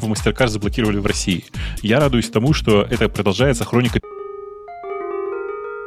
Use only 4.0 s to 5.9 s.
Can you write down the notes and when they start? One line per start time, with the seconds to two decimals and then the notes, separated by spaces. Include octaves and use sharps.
4.03 G#4
4.11 G4
4.19 G#4
4.68 F5
4.83 G4
4.90 G#4
5.01 F4
5.11 G4
5.26 G#4
5.32 A#4
5.49 G#4
5.64 A#4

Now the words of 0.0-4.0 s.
MasterCard заблокировали в России. Я радуюсь тому, что это продолжается хроника